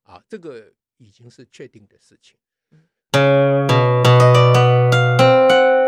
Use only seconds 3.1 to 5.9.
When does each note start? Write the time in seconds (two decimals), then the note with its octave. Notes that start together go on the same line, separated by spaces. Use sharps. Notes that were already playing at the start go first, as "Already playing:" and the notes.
3.14 C#3
3.69 B2
4.05 B2
4.20 D#5
4.34 D5
4.54 B3
4.92 F5
5.19 C4
5.49 F#5